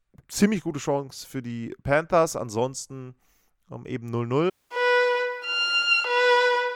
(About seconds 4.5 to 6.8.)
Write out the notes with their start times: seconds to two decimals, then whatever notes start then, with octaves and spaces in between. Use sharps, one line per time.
4.74 B4
5.46 F6
6.07 B4